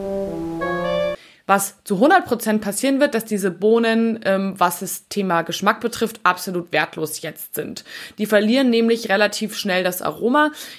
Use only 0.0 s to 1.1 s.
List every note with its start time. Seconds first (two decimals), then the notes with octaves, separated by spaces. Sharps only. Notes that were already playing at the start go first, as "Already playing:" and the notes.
Already playing: G3
0.27 E3
0.61 F3 C#5
0.85 D5